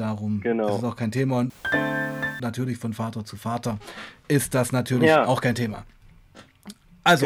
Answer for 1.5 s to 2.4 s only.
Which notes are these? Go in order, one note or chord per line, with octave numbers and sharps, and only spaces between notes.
G6
D3 A3 C4 A6
A6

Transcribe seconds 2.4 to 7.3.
natürlich von Vater zu Vater ist das natürlich ja. auch kein Thema. Also.